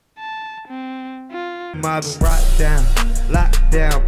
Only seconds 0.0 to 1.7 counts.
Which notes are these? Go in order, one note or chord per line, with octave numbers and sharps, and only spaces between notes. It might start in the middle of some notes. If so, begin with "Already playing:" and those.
A5
C4
F4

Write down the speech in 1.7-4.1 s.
mobbing rock down. Lock down,